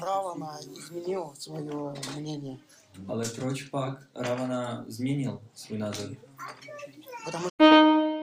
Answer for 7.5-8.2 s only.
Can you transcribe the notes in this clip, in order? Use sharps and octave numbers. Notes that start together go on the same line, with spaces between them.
D#4